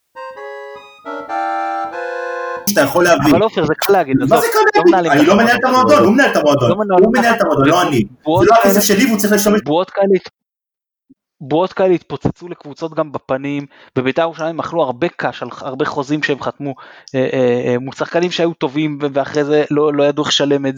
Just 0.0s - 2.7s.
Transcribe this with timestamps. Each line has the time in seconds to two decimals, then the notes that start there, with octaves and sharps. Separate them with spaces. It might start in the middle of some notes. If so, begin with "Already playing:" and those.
0.16 C5 A#5
0.36 G#4 C#5 B5
0.76 D#6
1.05 C#4 D4 A#4 E5
1.29 E4 A4 D5 F5 G5 A5
1.92 F4 B4 C5 G#5 A5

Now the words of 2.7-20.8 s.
שאתה יכול להביא. אבל עופר, זה קל להגיד, מה זה לא קל להגיד? אני לא. מנהל את המועדון, הוא מנהל את המועדון. לא הוא מנהל את. המועדון, לא אני. זה לא הכסף שלי והוא צריך לשמש. בועות כאלה, התפוצצו לקבוצות גם בפנים, ובית"ר ירושלים אכלו הרבה קש על הרבה חוזים שהם חתמו אה, אה, אה, מול שחקנים שהיו טובים ואחרי זה לא, לא ידעו איך לשלם את